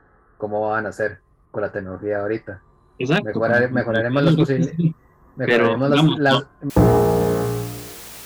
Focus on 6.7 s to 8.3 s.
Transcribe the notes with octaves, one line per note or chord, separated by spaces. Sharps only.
A#1 A#2 G#3